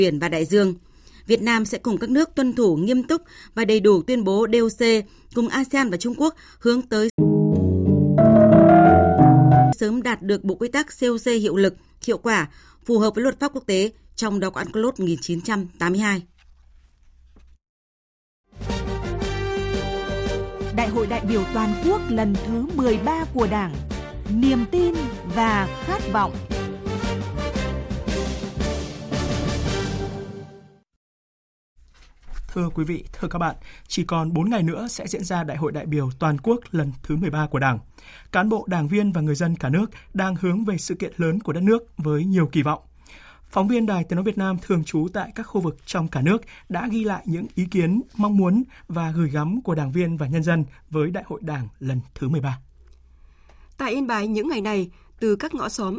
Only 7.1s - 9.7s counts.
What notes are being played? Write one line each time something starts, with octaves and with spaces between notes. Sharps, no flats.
D#3 G#3
F#2
D3 G3
A2 E5
E5
D#5
E3 G3 E5
F5
F2 F#5
C3 D#3 F#5
F#5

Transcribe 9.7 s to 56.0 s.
sớm đạt được bộ quy tắc COC hiệu lực, hiệu quả, phù hợp với luật pháp quốc tế, trong đó có UNCLOS 1982. Đại hội đại biểu toàn quốc lần thứ 13 của Đảng, niềm tin và khát vọng. Thưa quý vị, thưa các bạn, chỉ còn 4 ngày nữa sẽ diễn ra Đại hội đại biểu toàn quốc lần thứ 13 của Đảng. Cán bộ, đảng viên và người dân cả nước đang hướng về sự kiện lớn của đất nước với nhiều kỳ vọng. Phóng viên Đài Tiếng nói Việt Nam thường trú tại các khu vực trong cả nước đã ghi lại những ý kiến, mong muốn và gửi gắm của đảng viên và nhân dân với Đại hội Đảng lần thứ 13. Tại Yên Bái những ngày này, từ các ngõ xóm